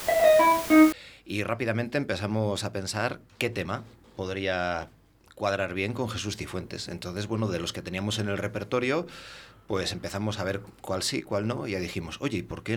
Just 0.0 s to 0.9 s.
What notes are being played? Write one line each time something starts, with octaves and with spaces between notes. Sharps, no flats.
E5
E5
D#5
E4
D#4